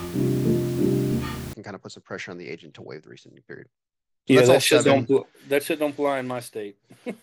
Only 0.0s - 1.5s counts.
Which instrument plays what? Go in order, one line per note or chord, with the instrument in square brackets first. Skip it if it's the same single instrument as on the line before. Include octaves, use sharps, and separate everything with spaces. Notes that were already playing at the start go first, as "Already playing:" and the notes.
Already playing: [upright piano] F2
C3 G3 D4 F4
F2
C3 G3 D4 F4
D#2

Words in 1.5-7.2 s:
can kind of put some pressure on the agent to waive the rescinding period. So yeah, that shit, don't, that shit don't fly in my state.